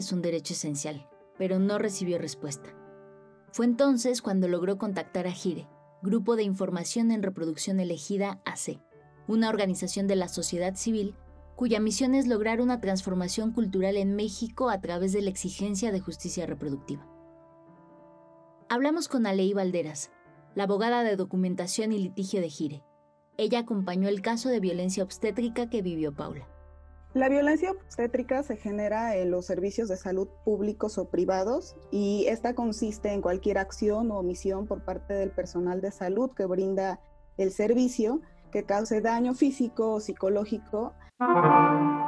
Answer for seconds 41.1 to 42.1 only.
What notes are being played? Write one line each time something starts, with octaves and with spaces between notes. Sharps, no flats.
B3
F4
F3
D#3
D4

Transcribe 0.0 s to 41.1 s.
es un derecho esencial, pero no recibió respuesta. Fue entonces cuando logró contactar a GIRE, Grupo de Información en Reproducción Elegida AC, una organización de la sociedad civil cuya misión es lograr una transformación cultural en México a través de la exigencia de justicia reproductiva. Hablamos con Alei Valderas, la abogada de documentación y litigio de Gire. Ella acompañó el caso de violencia obstétrica que vivió Paula. La violencia obstétrica se genera en los servicios de salud públicos o privados y esta consiste en cualquier acción o omisión por parte del personal de salud que brinda el servicio que cause daño físico o psicológico